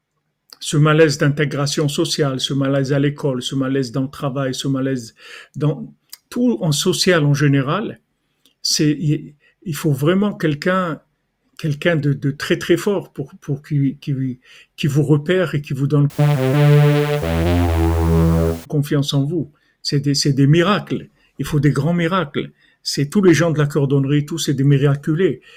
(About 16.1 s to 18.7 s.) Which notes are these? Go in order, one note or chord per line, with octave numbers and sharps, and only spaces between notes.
D3
C3
D3
E2
F2
E2